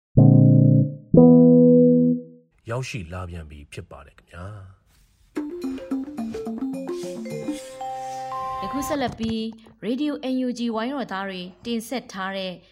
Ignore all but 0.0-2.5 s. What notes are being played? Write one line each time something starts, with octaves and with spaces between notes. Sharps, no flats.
A#2 D3 G#3 C4
E3 B3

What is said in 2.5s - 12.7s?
ရောက်ရှိလာပြန်ပြီဖြစ်ပါတယ်ခင်ဗျာ။ယခုဆက်လက်ပြီး Radio UNG ဝိုင်းတော်သားတွေတင်ဆက်ထားတဲ့